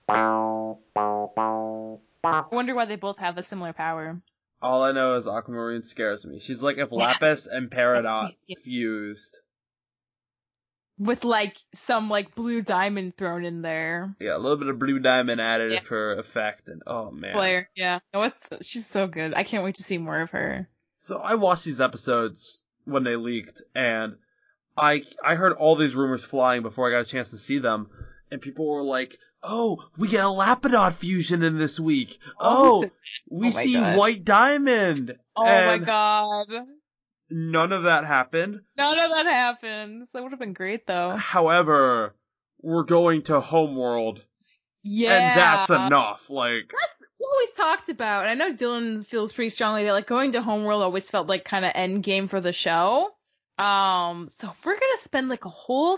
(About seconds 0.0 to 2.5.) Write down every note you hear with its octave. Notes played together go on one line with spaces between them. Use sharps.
G#2
A2
G#2
A2
E3
D#3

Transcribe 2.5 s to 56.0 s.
wonder why they both have a similar power. All I know is Aquamarine scares me. She's like if Yeah, Lapis and Peridot fused. With like some like blue diamond thrown in there. Yeah, a little bit of blue diamond added Yeah. for effect, and oh man. Blair, yeah. No, it's, she's so good. I can't wait to see more of her. So I watched these episodes when they leaked, and I I heard all these rumors flying before I got a chance to see them, and people were like, "Oh, we get a Lapidot fusion in this week. Oh, Oh, we Oh, oh see God. White Diamond." Oh And my god. None of that happened. None of that happened. That would have been great though. However, we're going to Homeworld, Yeah. and that's enough. Like, That's always talked about, and I know Dylan feels pretty strongly that like going to Homeworld always felt like kind of end game for the show. Um, so if we're gonna spend like a whole